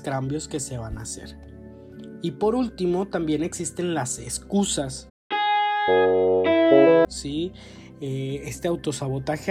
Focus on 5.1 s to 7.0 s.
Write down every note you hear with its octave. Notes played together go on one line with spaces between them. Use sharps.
G#4
F#2
E4
C#3
E3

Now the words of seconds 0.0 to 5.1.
cambios que se van a hacer. Y por último, también existen las excusas,